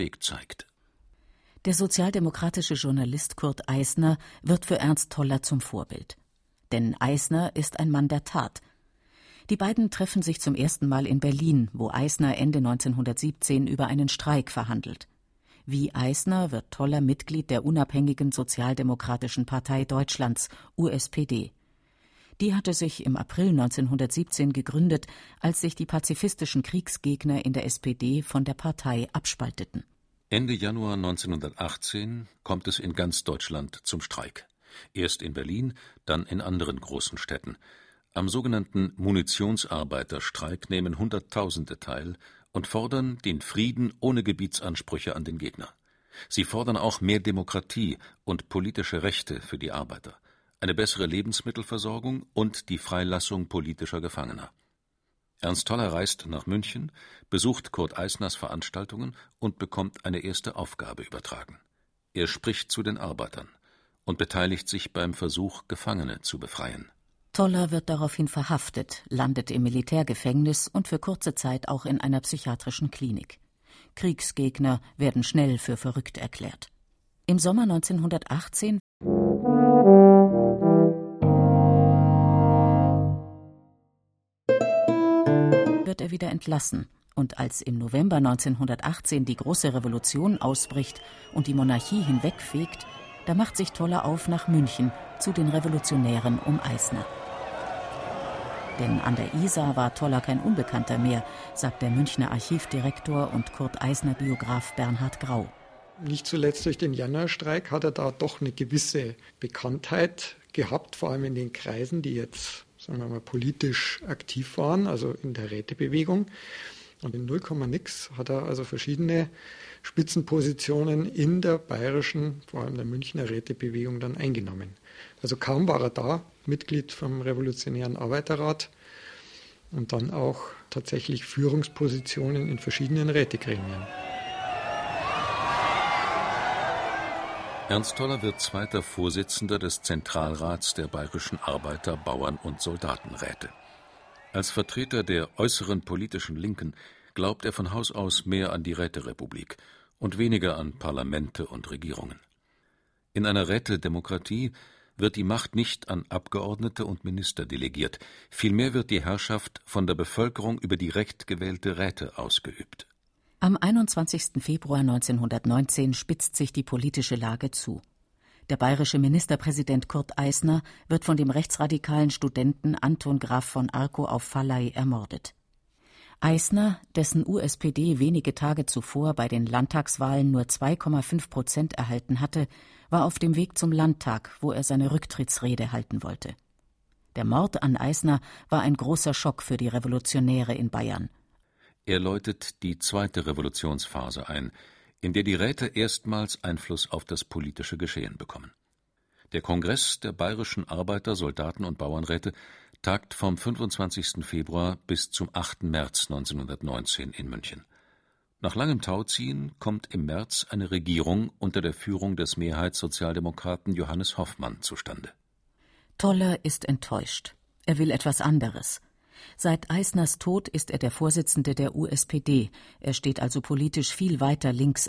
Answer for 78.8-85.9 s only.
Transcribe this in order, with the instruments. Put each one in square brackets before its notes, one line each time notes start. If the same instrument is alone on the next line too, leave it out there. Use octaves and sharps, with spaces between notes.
[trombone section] C#2 F#2
D3 A#3 B3
G3
D#2 A#2 G3
E3 G3
[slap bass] G1 [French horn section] D#3 A#3 C4
[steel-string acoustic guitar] C5
E5
E4
D3
C5
D#4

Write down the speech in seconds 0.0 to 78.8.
Weg zeigt. Der sozialdemokratische Journalist Kurt Eisner wird für Ernst Toller zum Vorbild denn Eisner ist ein Mann der Tat. Die beiden treffen sich zum ersten Mal in Berlin, wo Eisner Ende 1917 über einen Streik verhandelt. Wie Eisner wird Toller Mitglied der unabhängigen Sozialdemokratischen Partei Deutschlands, USPD. Die hatte sich im April 1917 gegründet, als sich die pazifistischen Kriegsgegner in der SPD von der Partei abspalteten. Ende Januar 1918 kommt es in ganz Deutschland zum Streik. Erst in Berlin, dann in anderen großen Städten. Am sogenannten Munitionsarbeiterstreik nehmen Hunderttausende teil und fordern den Frieden ohne Gebietsansprüche an den Gegner. Sie fordern auch mehr Demokratie und politische Rechte für die Arbeiter, eine bessere Lebensmittelversorgung und die Freilassung politischer Gefangener. Ernst Toller reist nach München, besucht Kurt Eisners Veranstaltungen und bekommt eine erste Aufgabe übertragen. Er spricht zu den Arbeitern und beteiligt sich beim Versuch, Gefangene zu befreien. Toller wird daraufhin verhaftet, landet im Militärgefängnis und für kurze Zeit auch in einer psychiatrischen Klinik. Kriegsgegner werden schnell für verrückt erklärt. Im Sommer 1918